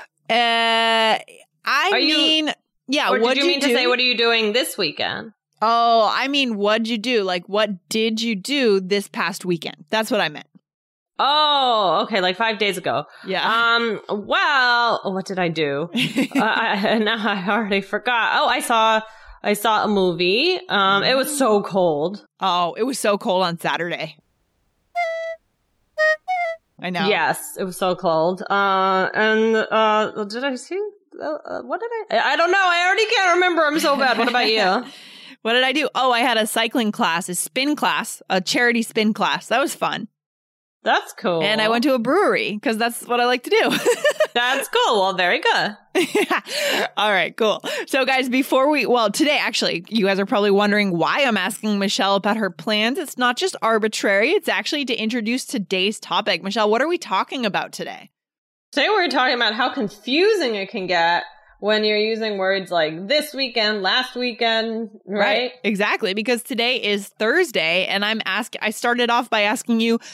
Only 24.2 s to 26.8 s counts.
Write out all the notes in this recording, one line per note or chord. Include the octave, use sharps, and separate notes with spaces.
F5
E5
D#5
F#5
F5
E5